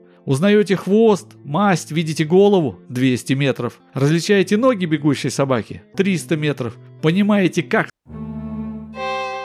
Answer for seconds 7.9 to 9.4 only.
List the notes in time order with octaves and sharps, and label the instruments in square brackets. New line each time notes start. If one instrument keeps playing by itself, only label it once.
[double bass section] D#2 A3
[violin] G4 C5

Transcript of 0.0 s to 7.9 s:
Узнаете хвост, масть, видите голову 200 метров. Различаете ноги бегущей собаки 300 метров. Понимаете, как